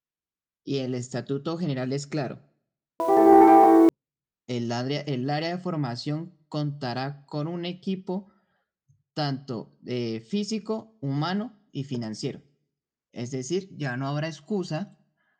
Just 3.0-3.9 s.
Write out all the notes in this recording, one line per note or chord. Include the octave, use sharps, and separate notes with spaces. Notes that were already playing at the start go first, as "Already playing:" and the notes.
Already playing: E4 B4
G4
A3 A4
G4
F#4
A4
E4 G4
F#4